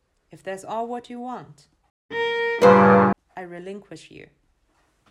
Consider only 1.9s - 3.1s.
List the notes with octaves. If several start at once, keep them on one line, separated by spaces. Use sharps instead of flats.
A#4
G2 A#2 C#3 G3 B4 C5